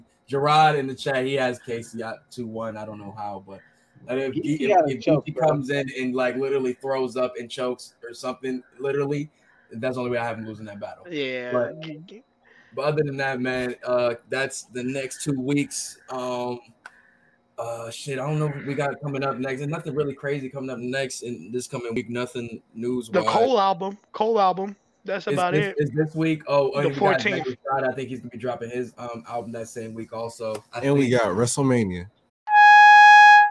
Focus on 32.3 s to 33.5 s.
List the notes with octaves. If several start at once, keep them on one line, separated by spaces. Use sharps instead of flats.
G#5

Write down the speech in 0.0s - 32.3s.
Gerard in the chat, he has Casey at 2-1. I don't know how, but and if, Geechee if, if choke, Geechee comes in and like literally throws up and chokes or something, literally, that's the only way I have him losing that battle. Yeah. But- But other than that, man, uh, that's the next two weeks. Um, uh, shit, I don't know what we got coming up next. There's nothing really crazy coming up next in this coming week. Nothing news. The Cole album, Cole album. That's about is, it. is this week. Oh, The and we got 14th. Megan Scott. I think he's gonna be dropping his um album that same week also. I And we got WrestleMania